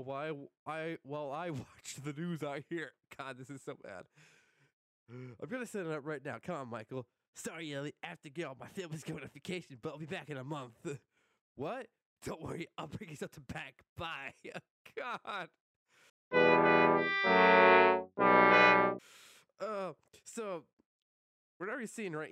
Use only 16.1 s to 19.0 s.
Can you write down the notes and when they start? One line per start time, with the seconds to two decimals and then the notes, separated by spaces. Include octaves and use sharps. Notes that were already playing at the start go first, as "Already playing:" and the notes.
16.32 E2 B2 G3 B4
16.62 B4
16.93 G4
17.25 F#2 F#3 A3
18.18 B1 B2 G3
18.48 B4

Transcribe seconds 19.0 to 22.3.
Uh, so we're already seeing right